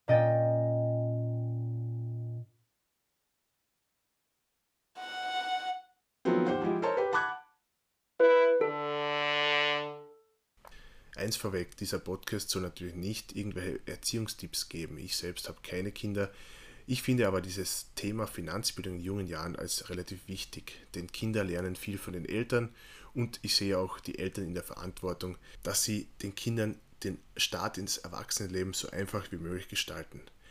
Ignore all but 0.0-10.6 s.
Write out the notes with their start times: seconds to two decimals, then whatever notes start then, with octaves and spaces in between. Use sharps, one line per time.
0.08 A#2 C#4 D#5 G5 A6
4.99 F#5
6.25 D#3 F3 F#3 A3 B3 C4
6.47 D#2 G4 C5 F#5
6.62 F3 G#3 E4 G4
6.82 A4 A#4 C5 C#5 A5 C6
6.97 G4 B4
7.13 F#5 A5 B5 D6 F#6 G#6
8.20 E4 B4
8.61 D3 A4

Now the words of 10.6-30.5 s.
Eins vorweg, dieser Podcast soll natürlich nicht irgendwelche Erziehungstipps geben. Ich selbst habe keine Kinder. Ich finde aber dieses Thema Finanzbildung in jungen Jahren als relativ wichtig, denn Kinder lernen viel von den Eltern und ich sehe auch die Eltern in der Verantwortung, dass sie den Kindern den Start ins Erwachsenenleben so einfach wie möglich gestalten.